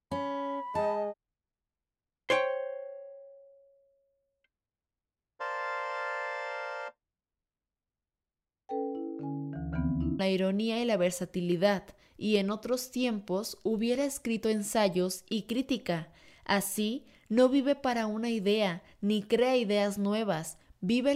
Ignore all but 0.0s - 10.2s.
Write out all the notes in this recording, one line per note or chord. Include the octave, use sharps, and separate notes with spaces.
C#4 B5
G#3 D#5 A5
C5 C#5 G5
A#4 C5 D5 F5 A5 C6
C#4 A4 B4 G5
E4
D3 C#4 G#5
D2 E3
D#2 D3 E3 F3 B3 C4
C#4 D#4 E4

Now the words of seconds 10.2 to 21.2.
la ironía y la versatilidad, y en otros tiempos hubiera escrito ensayos y crítica. Así, no vive para una idea, ni crea ideas nuevas, vive